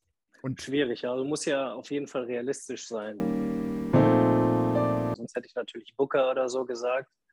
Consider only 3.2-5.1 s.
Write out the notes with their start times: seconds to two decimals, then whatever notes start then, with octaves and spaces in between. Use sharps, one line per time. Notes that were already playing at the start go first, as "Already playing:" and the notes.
Already playing: D#3 G3 A#3 C#4
3.93 A#2 F3 A3 C4 D#4
4.75 D5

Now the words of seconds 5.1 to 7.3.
Sonst hätte ich natürlich Booker oder so gesagt.